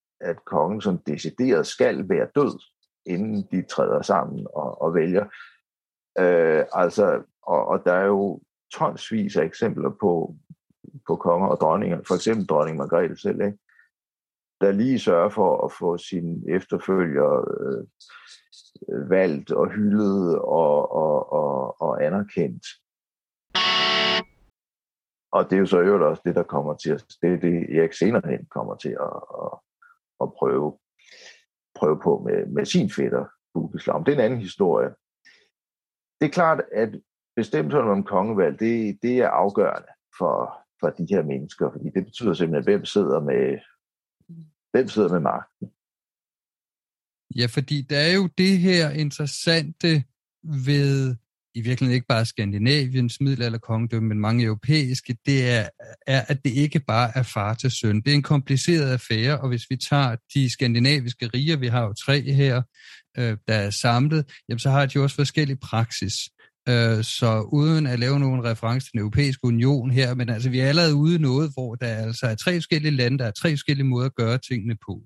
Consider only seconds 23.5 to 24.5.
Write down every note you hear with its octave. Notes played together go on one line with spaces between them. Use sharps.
F#3 A3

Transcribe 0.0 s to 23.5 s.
at kongen som decideret skal være død, inden de træder sammen og, og vælger. Øh, altså, og, og der er jo tonsvis af eksempler på, på konger og dronninger, for eksempel dronning Margrethe selv, ikke? der lige sørger for at få sin efterfølger øh, valgt og hyldet og, og, og, og anerkendt.